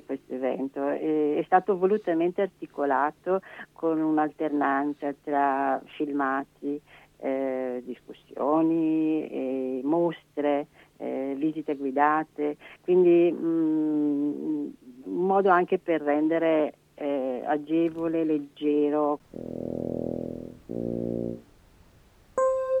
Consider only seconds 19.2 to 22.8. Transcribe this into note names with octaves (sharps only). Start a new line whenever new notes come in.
E1
A#1
C5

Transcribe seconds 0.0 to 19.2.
questo evento. È, è stato volutamente articolato con un'alternanza tra filmati, eh, discussioni, eh, mostre, eh, visite guidate, quindi mh, mm, un modo anche per rendere eh, agevole, leggero